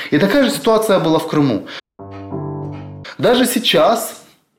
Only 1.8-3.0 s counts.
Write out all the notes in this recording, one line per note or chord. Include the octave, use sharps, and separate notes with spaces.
G2
D3 G3 E4
G1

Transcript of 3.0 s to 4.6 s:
Даже сейчас